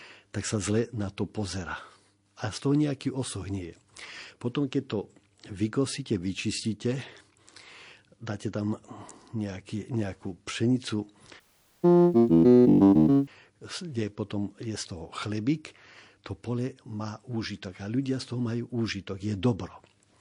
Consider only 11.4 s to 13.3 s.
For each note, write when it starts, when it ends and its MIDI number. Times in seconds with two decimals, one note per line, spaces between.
11.83 12.07 53
12.14 12.24 46
12.29 12.41 40
12.44 12.63 47
12.66 12.76 31
12.80 12.93 43
12.95 13.05 39
13.08 13.19 49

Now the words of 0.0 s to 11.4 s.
tak sa zle na to pozera. A z toho nejaký osoh nie je. Potom, keď to vykosíte, vyčistíte, dáte tam nejaký, nejakú pšenicu,